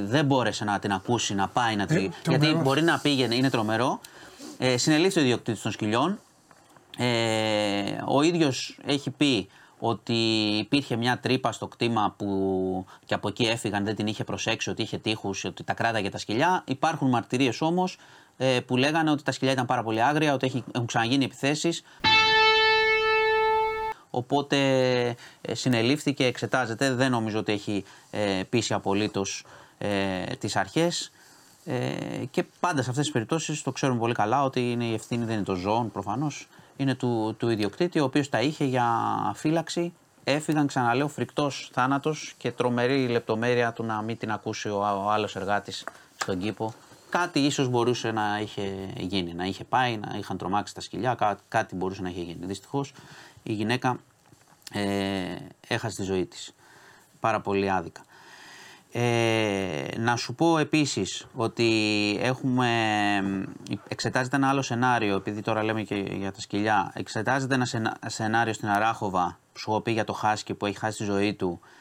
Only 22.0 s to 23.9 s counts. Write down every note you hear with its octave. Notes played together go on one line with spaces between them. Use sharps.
A4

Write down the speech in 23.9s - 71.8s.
οπότε ε, συνελήφθηκε, εξετάζεται, δεν νομίζω ότι έχει ε, πείσει απολύτως ε, τις αρχές. Ε, και πάντα σε αυτές τις περιπτώσεις το ξέρουμε πολύ καλά ότι είναι η ευθύνη δεν είναι το ζώων προφανώς, είναι του, του ιδιοκτήτη ο οποίος τα είχε για φύλαξη. Έφυγαν, ξαναλέω, φρικτός θάνατος και τρομερή λεπτομέρεια του να μην την ακούσει ο, ο άλλος εργάτης στον κήπο. Κάτι ίσως μπορούσε να είχε γίνει, να είχε πάει, να είχαν τρομάξει τα σκυλιά, κά, κάτι μπορούσε να είχε γίνει. Δυστυχώς η γυναίκα ε, έχασε τη ζωή της. Πάρα πολύ άδικα. Ε, να σου πω επίσης ότι έχουμε, εξετάζεται ένα άλλο σενάριο, επειδή τώρα λέμε και για τα σκυλιά, εξετάζεται ένα σενα- σενάριο στην Αράχοβα, που σου έχω πει για το Χάσκι που έχει χάσει τη ζωή του,